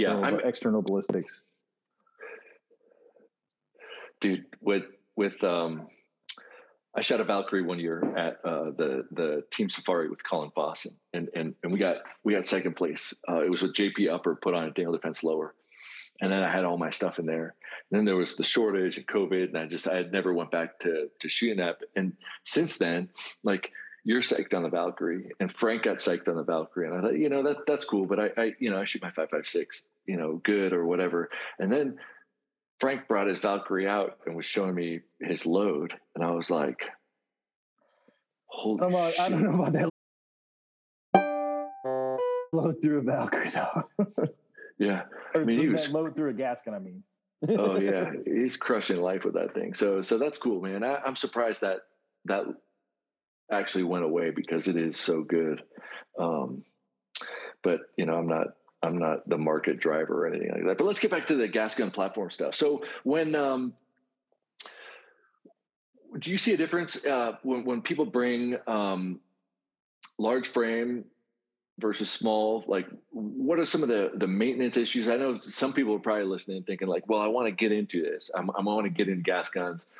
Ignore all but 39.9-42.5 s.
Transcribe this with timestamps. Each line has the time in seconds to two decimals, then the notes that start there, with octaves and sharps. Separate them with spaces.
41.14 D4 G5
41.84 C3
42.18 B4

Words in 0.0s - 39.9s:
yeah, terminal, external ballistics. Dude, with with um, I shot a Valkyrie one year at uh, the the Team Safari with Colin Foss, and and and we got we got second place. Uh, it was with JP Upper put on a Daniel Defense lower and then I had all my stuff in there. And then there was the shortage and COVID, and I just I had never went back to to shooting that. And since then, like you're psyched on the Valkyrie, and Frank got psyched on the Valkyrie, and I thought, you know, that that's cool, but I, I you know I shoot my five five six, you know, good or whatever. And then Frank brought his Valkyrie out and was showing me his load, and I was like, "Holy!" About, I don't know about that